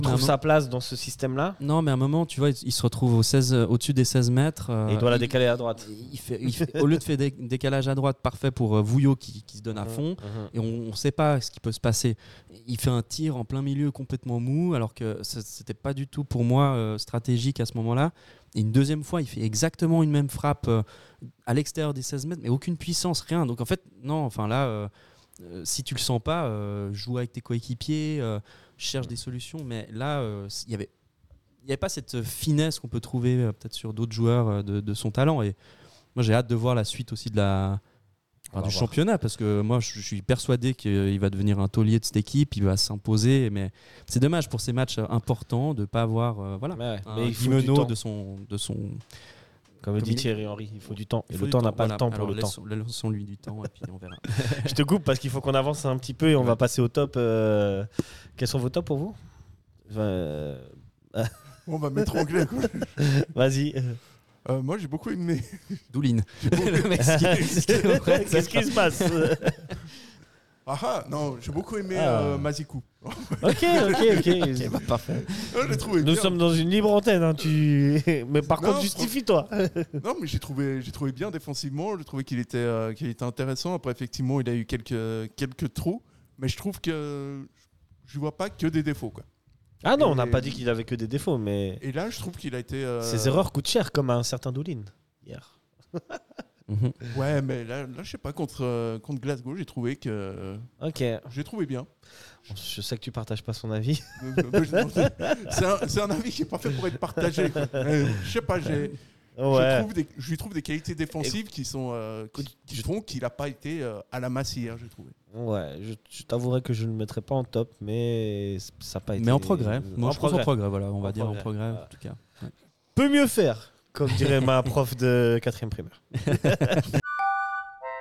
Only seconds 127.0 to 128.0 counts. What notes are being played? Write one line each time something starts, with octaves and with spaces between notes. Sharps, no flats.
D6 F#6
G5
C5 E5 A#5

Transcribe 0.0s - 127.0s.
trouve sa place dans ce système-là? Non, mais à un moment, tu vois, il, il se retrouve au 16, euh, au-dessus des 16 mètres. euh, et il doit la décaler à droite il fait, il fait- au lieu de faire des décalage à droite parfait pour euh, Vouillot qui, qui se donne à fond, Mhm. et on ne sait pas ce qui peut se passer. Il fait un tir en plein milieu complètement mou, alors que ce- c'était pas du tout pour moi euh, stratégique à ce moment-là. Et une deuxième fois, il fait exactement une même frappe euh, à l'extérieur des 16 mètres, mais aucune puissance, rien. Donc en fait, non, enfin là, euh, si tu le sens pas, euh, joue avec tes coéquipiers, euh, cherche des solutions. Mais là, il y avait il n'y avait pas cette finesse qu'on peut trouver peut-être sur d'autres joueurs de, de son talent. Et moi, j'ai hâte de voir la suite aussi de la, du voir. championnat parce que moi, je, je suis persuadé qu'il va devenir un taulier de cette équipe, il va s'imposer. Mais c'est dommage pour ces matchs importants de ne pas avoir voilà, Ouais, un mais il faut du Guimeno temps. de son, de son Comme dit Thierry Henry, il faut du temps. Et Il faut le du temps n'a pas voilà. le temps pour Alors, le temps. laissons- Laissons-lui du temps et puis on verra. Je te coupe parce qu'il faut qu'on avance un petit peu et on va passer au top. euh, Quels sont vos tops pour vous? Euh, On va mettre anglais. quoi. Vas-y. Euh, moi, j'ai beaucoup aimé. Douline. Le mec, Qu'est-ce qui se passe? Ah ah, non, j'ai beaucoup aimé Ah. euh, Mazikou. Ok, ok, ok. Parfait. Ah, je l'ai trouvé Nous bien. sommes dans une libre antenne, hein, tu... mais par Non, contre, justifie-toi. Non, mais j'ai trouvé, j'ai trouvé bien défensivement. J'ai trouvé qu'il était, euh, qu'il était intéressant. Après, effectivement, il a eu quelques, quelques trous, mais je trouve que je vois pas que des défauts, quoi. Ah non, on n'a Et- pas dit qu'il avait que des défauts, mais Et là, je trouve qu'il a été. euh, ses erreurs coûtent cher, comme à un certain Doulin hier. Mhm. Ouais, mais là, là je sais pas contre, euh, contre Glasgow, j'ai trouvé que euh, Ok, j'ai trouvé bien. je sais que tu partages pas son avis. c'est un, c'est un avis qui est pas fait pour être partagé. Euh, Je sais pas, j'ai. Je, Ouais. trouve des- je lui trouve des qualités défensives qui sont euh, qui, qui font qu'il n'a pas été euh, à la masse hier, j'ai trouvé. Ouais, je, je t'avouerai que je ne le mettrai pas en top, mais ça n'a pas été. Mais en progrès. Moi, En je pense en progrès. Voilà, on va dire progrès. en progrès, Voilà. en tout cas. Peut mieux faire, comme dirait ma prof de quatrième primaire,